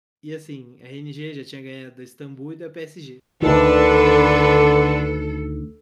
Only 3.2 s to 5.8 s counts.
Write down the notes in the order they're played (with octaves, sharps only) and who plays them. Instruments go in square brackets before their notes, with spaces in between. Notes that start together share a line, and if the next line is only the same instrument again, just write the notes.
[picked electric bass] D2 D#3 [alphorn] D3 [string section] D4 B4 [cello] A4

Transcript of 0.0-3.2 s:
E assim, a RNG já tinha ganhado da Istambul e da PSG.